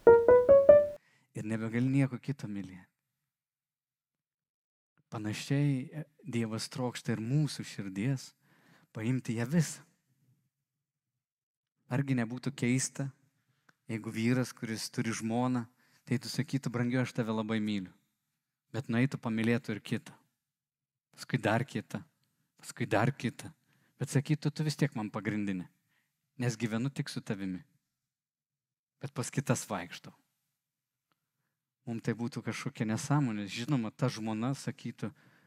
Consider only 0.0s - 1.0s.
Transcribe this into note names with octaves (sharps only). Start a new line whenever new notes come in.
A#4
B4
C#5
D5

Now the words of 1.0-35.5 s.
ir nebegali nieko kito mylėti. Panašiai e, Dievas trokšta ir mūsų širdies paimti ją visą. Argi nebūtų keista, jeigu vyras, kuris turi žmoną, tai tu sakytų, brangiu, aš tave labai myliu. Bet nueitų pamylėtų ir kitą. Paskui dar kitą. Paskui dar kitą. Bet sakytų, tu vis tiek man pagrindinė. Nes gyvenu tik su tavimi. Bet pas kitas vaikštau mums tai būtų kažkokia nesąmonė. Žinoma, ta žmona sakytų,